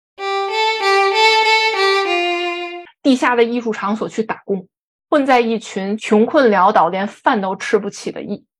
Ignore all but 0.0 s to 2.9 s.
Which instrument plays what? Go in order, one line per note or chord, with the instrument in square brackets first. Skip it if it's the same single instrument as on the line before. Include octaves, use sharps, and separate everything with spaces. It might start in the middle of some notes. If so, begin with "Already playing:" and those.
[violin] G4
A4
G4
A4
A4
G4
F4